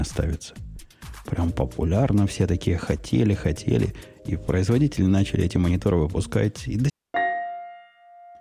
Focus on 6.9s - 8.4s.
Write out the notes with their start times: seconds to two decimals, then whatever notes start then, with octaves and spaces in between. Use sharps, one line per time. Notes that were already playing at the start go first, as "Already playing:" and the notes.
7.14 F5 A#6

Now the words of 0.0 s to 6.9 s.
ставятся. Прям популярно, все такие хотели, хотели. И производители начали эти мониторы выпускать, и до